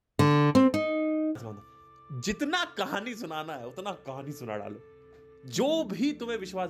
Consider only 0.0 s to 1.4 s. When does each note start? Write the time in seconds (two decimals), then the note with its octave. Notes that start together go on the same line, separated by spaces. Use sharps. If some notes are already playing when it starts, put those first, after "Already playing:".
0.19 D3
0.55 C4
0.74 D#4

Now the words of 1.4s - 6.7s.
सुना जितना कहानी सुनाना है, उतना कहानी सुना डालो। जो भी तुम्हें विश्वास